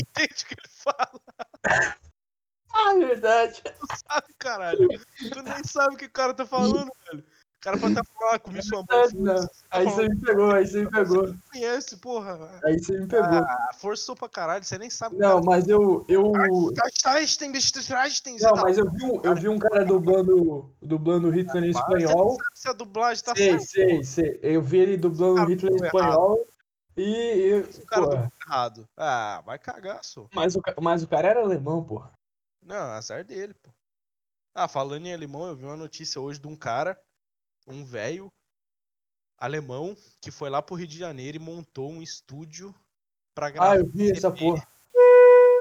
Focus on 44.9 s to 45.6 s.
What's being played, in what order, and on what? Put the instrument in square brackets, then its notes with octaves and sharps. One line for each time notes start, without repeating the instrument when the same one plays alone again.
[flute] B4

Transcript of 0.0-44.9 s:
entende o que ele fala, Ah, verdade. sabe, caralho? Tu nem sabe o que o cara tá falando, velho. Cara pode estar falando, ah, comi sua mãe. Aí você me pegou, aí você me pegou. Você conhece, porra. Aí você me pegou. Ah, forçou pra caralho, você nem sabe. Não, cara. mas eu. eu... Não, mas eu vi, eu vi um cara dublando, dublando Hitler em espanhol. Se a dublagem tá sei, sei, sei. Eu vi ele dublando Hitler em espanhol. E. e o cara porra. errado. Ah, vai cagar, só. Mas o, mas o cara era alemão, porra. Não, azar dele, pô. Ah, falando em alemão, eu vi uma notícia hoje de um cara um velho alemão que foi lá pro Rio de Janeiro e montou um estúdio pra gravar. Ah, eu vi essa porra.